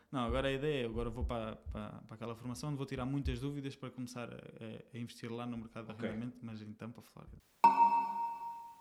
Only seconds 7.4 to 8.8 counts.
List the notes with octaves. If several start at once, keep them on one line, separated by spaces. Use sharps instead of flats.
A#5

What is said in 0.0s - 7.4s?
Não, agora a ideia é, agora vou para, para, para aquela formação onde vou tirar muitas dúvidas para começar a, a- a investir lá no mercado de Ok. arrendamento, mas em Tampa, Flórida.